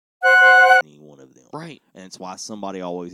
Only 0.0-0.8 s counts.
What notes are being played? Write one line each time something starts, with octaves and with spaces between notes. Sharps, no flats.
C5 F#5 F#6
C5
C5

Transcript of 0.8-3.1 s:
any one of them. Right. And it's why somebody always